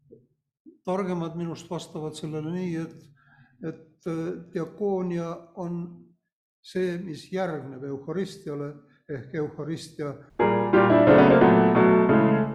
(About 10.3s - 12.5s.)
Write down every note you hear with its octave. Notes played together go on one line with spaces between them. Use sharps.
A#2 G3 G#4 A#4
A#2 G3 F4 G4
D4 E4
C#3 F#3 A3 C4 D4
B3 C#4
A#3 C4
A#2 F#3 A3 B3
B2 F#3 A3
C#3 E3 G#3 A3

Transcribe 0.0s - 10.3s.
targemad minust vastavad sellele nii, et, et äh, diakoonia on see, mis järgneb Eucharistiale ehk Eucharistia